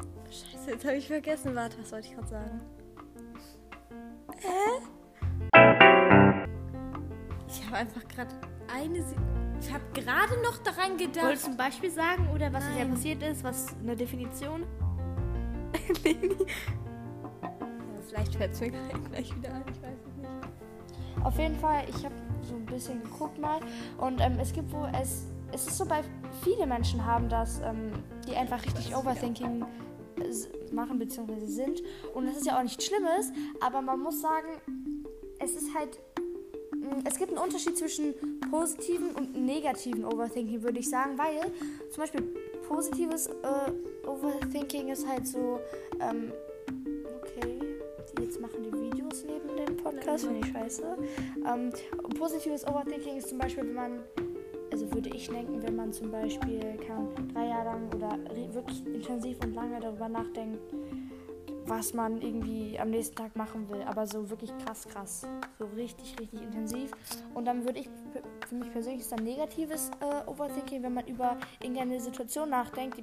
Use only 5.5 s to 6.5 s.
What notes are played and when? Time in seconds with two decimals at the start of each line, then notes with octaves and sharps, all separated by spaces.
5.53 B1 A3 C#4 E4 E5 G5
5.80 F#3 C4 E4 G4 C#5
6.10 C2 G2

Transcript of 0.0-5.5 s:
scheiße, jetzt habe ich vergessen. Warte, was wollte ich gerade sagen? Hä?